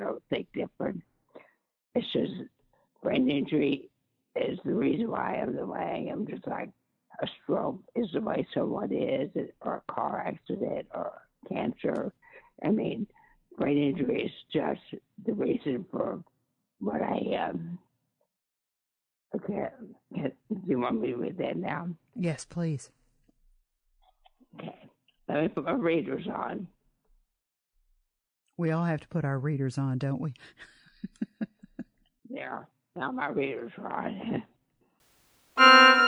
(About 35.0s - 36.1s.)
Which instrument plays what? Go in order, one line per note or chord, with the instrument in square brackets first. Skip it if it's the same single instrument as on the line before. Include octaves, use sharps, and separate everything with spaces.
[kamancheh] B3 F6 [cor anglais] C4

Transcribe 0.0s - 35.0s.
don't think different. It's just brain injury is the reason why I am the way I am, just like a stroke is the way someone is, or a car accident, or cancer. I mean, brain injury is just the reason for what I am. Okay, do you want me to read that now? Yes, please. Okay, let me put my readers on. We all have to put our readers on, don't we? there, now my readers are on.